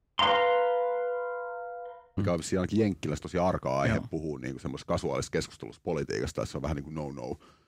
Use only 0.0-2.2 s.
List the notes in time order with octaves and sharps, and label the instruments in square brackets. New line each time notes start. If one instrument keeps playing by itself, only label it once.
[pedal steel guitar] B4 F5 A#5 C6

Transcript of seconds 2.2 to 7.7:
mikä on siinä ainakin Jenkkilässä tosi arka aihe Joo. puhua niin semmoisessa kasuaalisessa keskustelussa politiikasta, se on vähän niin kuin no-no.